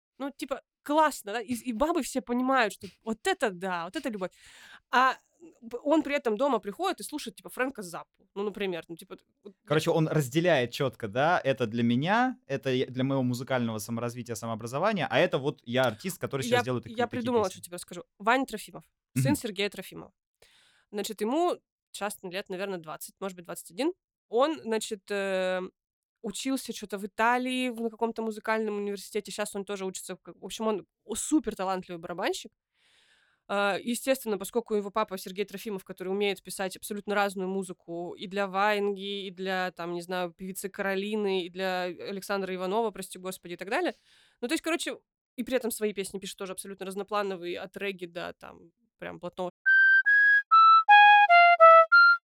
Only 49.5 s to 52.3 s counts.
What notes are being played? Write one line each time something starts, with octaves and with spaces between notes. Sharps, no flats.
G6
G#6
E6
G#5
F5
E5
F6